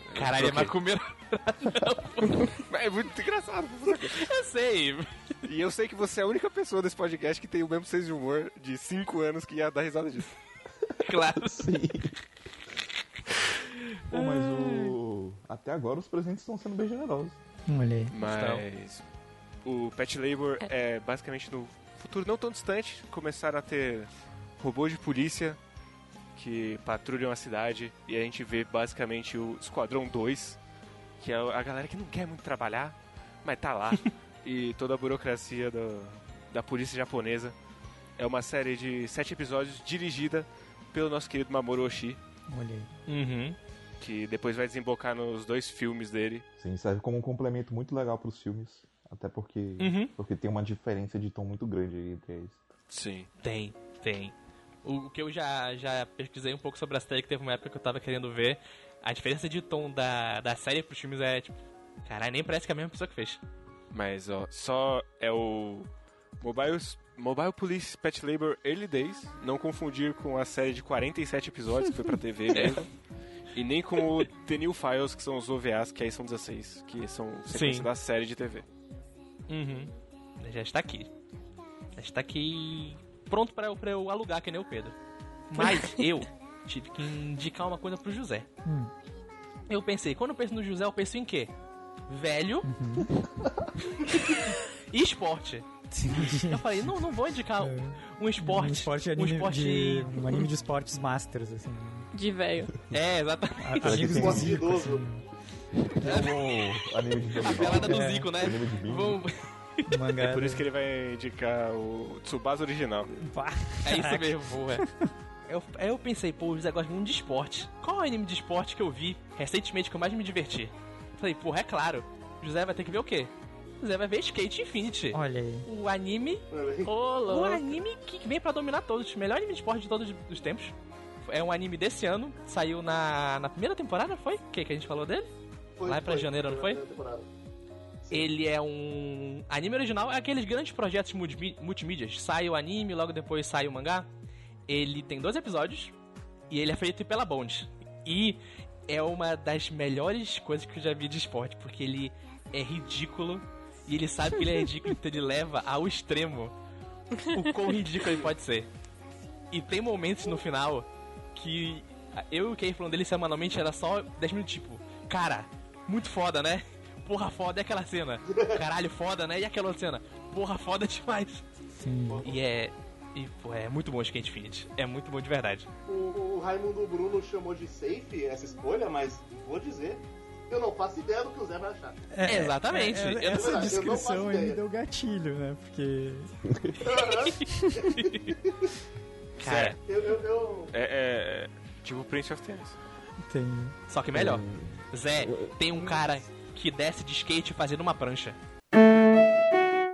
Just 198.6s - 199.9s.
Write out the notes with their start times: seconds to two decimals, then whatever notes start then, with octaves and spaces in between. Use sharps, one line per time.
198.73 A3
199.14 E5
199.52 F#4